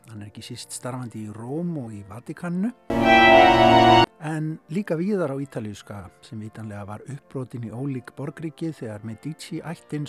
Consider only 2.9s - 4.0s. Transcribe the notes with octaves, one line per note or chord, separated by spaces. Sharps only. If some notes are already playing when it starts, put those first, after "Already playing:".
Already playing: A#2 A#3 C#4 E4
E5 G5
F#5 A#5